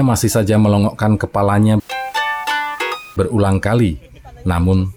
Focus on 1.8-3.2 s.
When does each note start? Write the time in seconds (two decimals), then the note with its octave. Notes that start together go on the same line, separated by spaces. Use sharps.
1.89 C5 G5
2.14 D5 F#5 A5
2.47 D4 B5 C#6 F#6
2.80 F#4 G#4 A#4 B4
2.92 D#6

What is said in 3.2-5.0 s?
berulang kali, namun